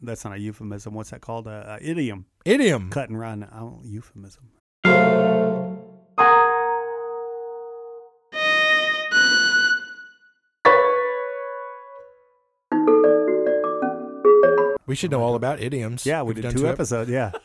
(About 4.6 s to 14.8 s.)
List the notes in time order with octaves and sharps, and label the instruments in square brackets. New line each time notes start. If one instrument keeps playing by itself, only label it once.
[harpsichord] C2 G#2 C#3 [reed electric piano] F#3 [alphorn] A3 [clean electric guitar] F5
[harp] A#4 F#5 G#5 A#5 C6 D#6
[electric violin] D#5
F#6
[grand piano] B4 C#5 C#6 A6 B6
[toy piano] D#4
A4
D5
F#4
D5
D6
C#4
G#4
C#5
B5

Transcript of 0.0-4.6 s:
That's not a euphemism. What's that called? A, a idiom. Idiom. cut and run. Oh, euphemism.